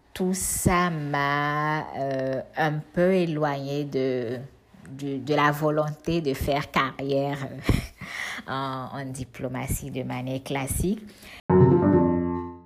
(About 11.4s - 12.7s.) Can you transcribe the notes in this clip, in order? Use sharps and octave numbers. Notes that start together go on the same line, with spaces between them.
F#2
C3
F3
G2
F2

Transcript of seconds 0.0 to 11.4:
tout ça m'a euh, un peu éloigné de, de, la volonté de faire carrière en, en diplomatie de manière classique.